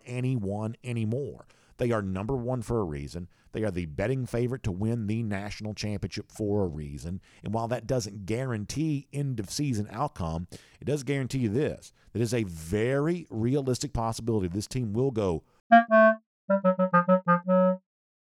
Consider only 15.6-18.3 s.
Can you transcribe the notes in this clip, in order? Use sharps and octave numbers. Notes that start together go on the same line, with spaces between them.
A#3
A3
G3
F#3
F#3
F3
F#3
F3
F#3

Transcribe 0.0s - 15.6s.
anyone anymore. They are number one for a reason. They are the betting favorite to win the national championship for a reason. And while that doesn't guarantee end of season outcome, it does guarantee you this that is a very realistic possibility this team will go